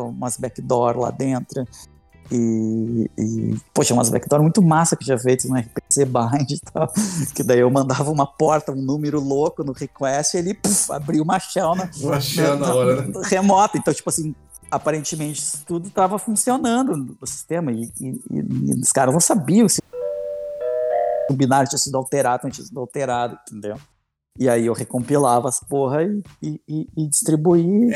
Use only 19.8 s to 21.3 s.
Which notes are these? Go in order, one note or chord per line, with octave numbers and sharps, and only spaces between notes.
B4
D5
B4 D#5
D5 F5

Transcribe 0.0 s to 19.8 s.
umas backdoor lá dentro. E, e poxa, umas backdoor muito massa que eu tinha feito no RPC Bind e tal. Que daí eu mandava uma porta, um número louco no request e ele puf, abriu uma shell na, Uma shell na hora, né? remota. Então, tipo assim, aparentemente isso tudo estava funcionando no sistema e, e- e- os caras não sabiam se